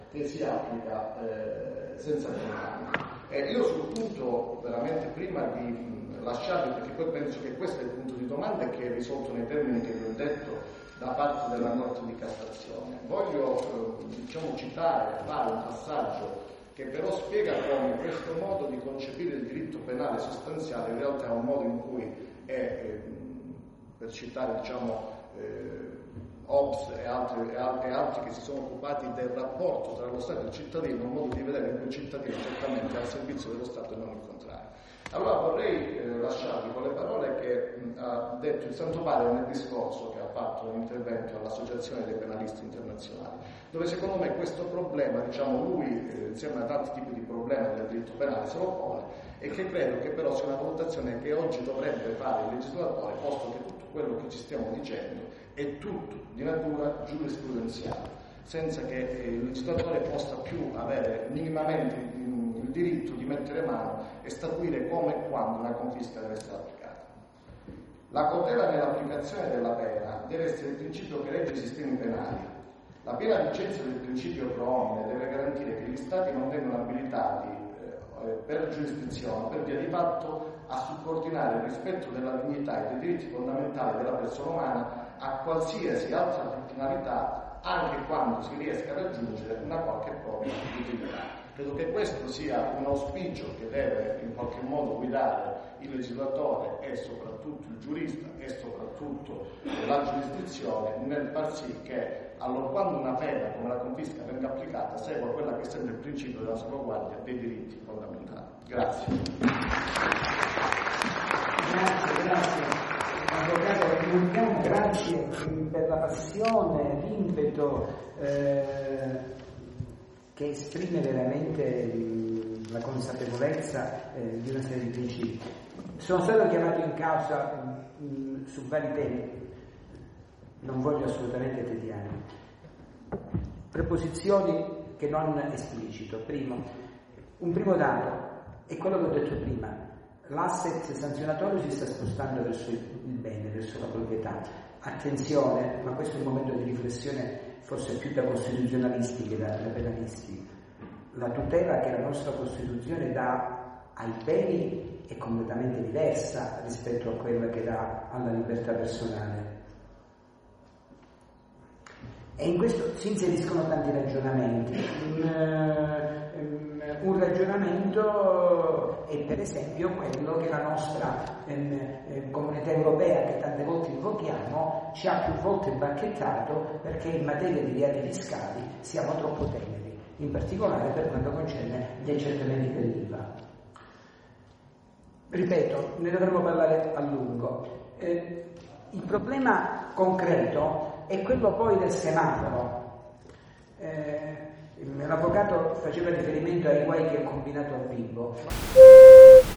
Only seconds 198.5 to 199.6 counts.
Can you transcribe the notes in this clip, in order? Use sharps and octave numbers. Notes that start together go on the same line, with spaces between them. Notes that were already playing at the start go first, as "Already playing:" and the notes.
C5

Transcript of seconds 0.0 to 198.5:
che si applica eh, senza condanna. Eh, io sul punto, veramente prima di lasciarvi, perché poi penso che questo è il punto di domanda che è risolto nei termini che vi ho detto da parte della Corte di Cassazione, voglio eh, diciamo, citare, fare un passaggio che però spiega come questo modo di concepire il diritto penale sostanziale in realtà è un modo in cui è, eh, per citare diciamo, eh, Hobbes e altri, e altri, che si sono occupati del rapporto tra lo Stato e il cittadino, un modo di vedere il cittadino certamente al servizio dello Stato e non il contrario. Allora vorrei eh, lasciarvi con le parole che mh, ha detto il Santo Padre nel discorso che ha fatto un intervento all'Associazione dei penalisti internazionali, dove secondo me questo problema, diciamo lui eh, insieme a tanti tipi di problemi del diritto penale se lo pone e che credo che però sia una valutazione che oggi dovrebbe fare il legislatore, posto che quello che ci stiamo dicendo è tutto di natura giurisprudenziale, senza che eh, il legislatore possa più avere minimamente il diritto di mettere mano e statuire come e quando una confisca deve essere applicata. La cautela nell'applicazione della pena deve essere il principio che regge i sistemi penali. La piena vigenza del principio pro homine deve garantire che gli Stati non vengano abilitati eh, per giurisdizione, per via di fatto, a subordinare il rispetto della dignità e dei diritti fondamentali della persona umana a qualsiasi altra finalità anche quando si riesca a raggiungere una qualche propria utilità. Credo che questo sia un auspicio che deve in qualche modo guidare il legislatore e soprattutto il giurista e soprattutto la giurisdizione nel far sì che allora quando una pena come la confisca venga applicata segua quella che è sempre il principio della salvaguardia dei diritti fondamentali. Grazie. Grazie, grazie. Avvocato, grazie per la passione, l'impeto eh, che esprime veramente la consapevolezza eh, di una serie di principi. Sono stato chiamato in causa su vari temi, non voglio assolutamente tediare. Preposizioni che non esplicito. Primo, un primo dato è quello che ho detto prima, l'asset sanzionatorio si sta spostando verso il bene, verso la proprietà. Attenzione, ma questo è un momento di riflessione forse più da costituzionalisti che da, da penalisti. La tutela che la nostra Costituzione dà ai beni è completamente diversa rispetto a quella che dà alla libertà personale. E in questo si inseriscono tanti ragionamenti. Un, un ragionamento è per esempio quello che la nostra ehm, comunità europea, che tante volte invochiamo, ci ha più volte bacchettato perché in materia di reati fiscali siamo troppo teneri, in particolare per quanto concerne gli accertamenti dell'IVA. Ripeto, ne dovremo parlare a lungo. Eh, il problema concreto è quello poi del semaforo. Eh, L'avvocato faceva riferimento ai guai che ha combinato a Bimbo.